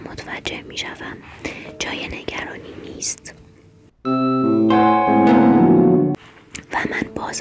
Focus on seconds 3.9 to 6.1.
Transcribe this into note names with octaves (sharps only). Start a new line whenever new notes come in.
C3 E6
A2
C5 C#5 F#5 G#5
A2 G#3 C4
D3 A#3 B3
F3 F#3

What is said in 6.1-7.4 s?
و من باز